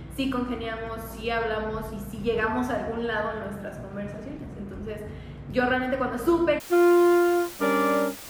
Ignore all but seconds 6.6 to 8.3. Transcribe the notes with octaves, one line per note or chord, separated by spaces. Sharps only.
F4
G3 C#4 D4 A#4 D5